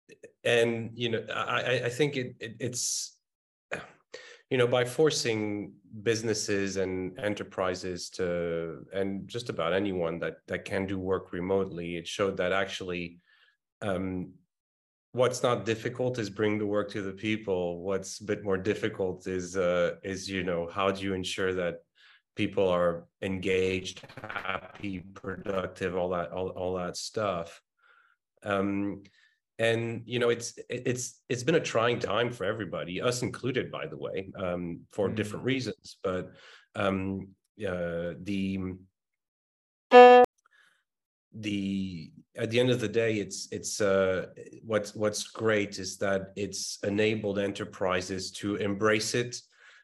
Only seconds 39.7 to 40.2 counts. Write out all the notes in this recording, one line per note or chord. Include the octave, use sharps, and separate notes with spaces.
B3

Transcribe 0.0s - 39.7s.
and you know I I think it, it it's you know by forcing businesses and enterprises to and just about anyone that that can do work remotely it showed that actually um, what's not difficult is bring the work to the people what's a bit more difficult is uh is you know how do you ensure that people are engaged happy productive all that all, all that stuff um and you know it's it's it's been a trying time for everybody us included by the way um for mm. different reasons but um uh the